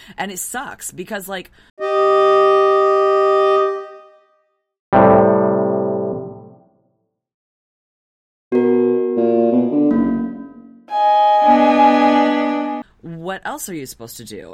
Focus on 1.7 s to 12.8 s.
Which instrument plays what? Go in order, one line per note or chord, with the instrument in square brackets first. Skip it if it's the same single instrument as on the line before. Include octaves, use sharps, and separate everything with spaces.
[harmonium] G4 D#5
[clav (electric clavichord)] A2 C3 G3
[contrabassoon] B2 [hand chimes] F#4 A#4
[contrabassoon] A#2
B2
D3
[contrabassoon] F#1 [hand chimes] A#3
[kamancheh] D#5 G#5
[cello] B3 D4